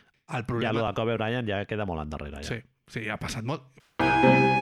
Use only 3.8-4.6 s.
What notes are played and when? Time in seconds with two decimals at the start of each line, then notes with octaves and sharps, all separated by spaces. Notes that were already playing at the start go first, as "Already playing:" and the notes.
3.99 C2 G#5
4.23 C3 G3